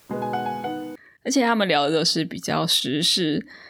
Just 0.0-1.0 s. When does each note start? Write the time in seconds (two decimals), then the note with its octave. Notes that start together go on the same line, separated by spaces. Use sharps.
0.09 B2 G#3 B3
0.22 G#5
0.33 F#5
0.46 G#5
0.64 D#3 B3 F#5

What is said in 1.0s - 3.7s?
而且他们聊的都是比较时事，